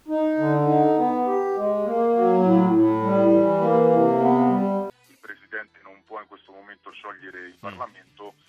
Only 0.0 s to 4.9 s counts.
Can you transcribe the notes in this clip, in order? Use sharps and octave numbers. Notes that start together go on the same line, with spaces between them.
D#4
D3
D#4
B3
G4
G#3
A#3
F#3
A2
A2
G3
E3
A#3
C3
B3
G3